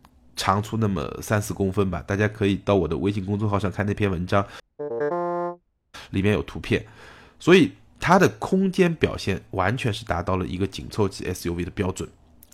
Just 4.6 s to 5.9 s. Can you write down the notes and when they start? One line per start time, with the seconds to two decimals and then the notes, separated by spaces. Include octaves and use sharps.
4.79 D3
4.90 A#2
5.00 D3
5.11 F3